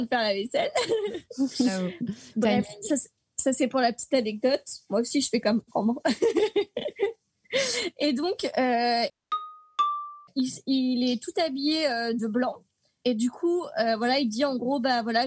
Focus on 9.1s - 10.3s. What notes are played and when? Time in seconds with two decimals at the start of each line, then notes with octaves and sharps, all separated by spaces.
9.32 D#6
9.79 D6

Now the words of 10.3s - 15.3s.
il, il est tout habillé euh, de blanc. Et du coup, euh, voilà, il dit en gros, bah voilà,